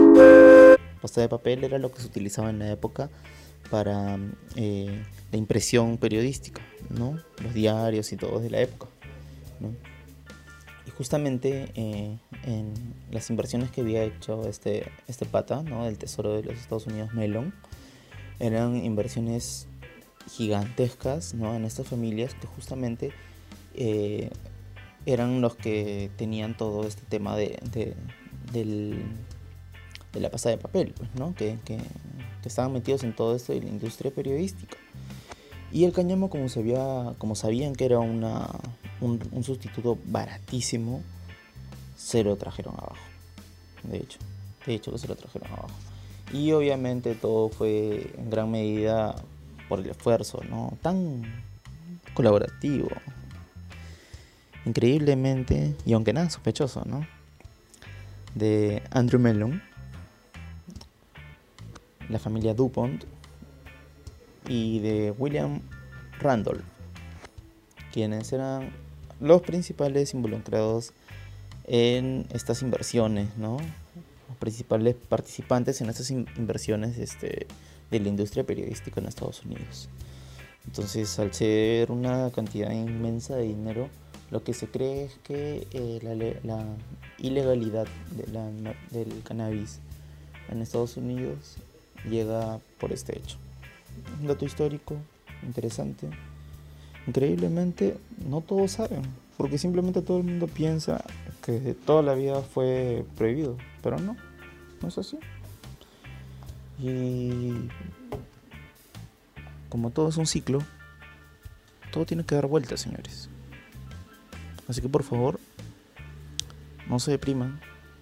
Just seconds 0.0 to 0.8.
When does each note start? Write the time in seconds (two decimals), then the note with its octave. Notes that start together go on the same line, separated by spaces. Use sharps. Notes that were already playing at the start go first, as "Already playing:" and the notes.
Already playing: C#4 E4 G#4
0.16 C5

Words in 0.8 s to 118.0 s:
pasta de papel era lo que se utilizaba en la época para eh, la impresión periodística, ¿no? Los diarios y todo de la época, Y justamente eh, en las inversiones que había hecho este, este pata, ¿no? Del Tesoro de los Estados Unidos, Melon, eran inversiones gigantescas, ¿no? En estas familias que justamente eh, eran los que tenían todo este tema de, del, de la pasada de papel, pues, ¿no? Que, que, que estaban metidos en todo esto de la industria periodística. Y el cáñamo, como, sabía, como sabían que era una, un, sustituto baratísimo, se lo trajeron abajo. De hecho, de hecho que se lo trajeron abajo. Y obviamente todo fue en gran medida por el esfuerzo, ¿no? Tan colaborativo. Increíblemente, y aunque nada sospechoso, ¿no? De Andrew Mellon, la familia DuPont y de William Randolph, quienes eran los principales involucrados en estas inversiones, ¿no? Los principales participantes en estas inversiones este, de la industria periodística en Estados Unidos. Entonces, al ser una cantidad inmensa de dinero, lo que se cree es que eh, la, ilegalidad del cannabis en Estados Unidos llega por este hecho. Un dato histórico interesante. Increíblemente, no todos saben, porque simplemente todo el mundo piensa que toda la vida fue prohibido, pero no, no es así. Y como todo es un ciclo, todo tiene que dar vueltas, señores. Así que por favor, no se depriman,